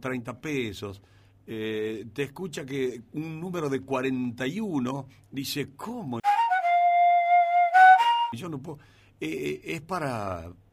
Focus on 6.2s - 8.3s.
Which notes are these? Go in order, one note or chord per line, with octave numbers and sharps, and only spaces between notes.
G#5
A#5
F#5
F5
F#5
A#5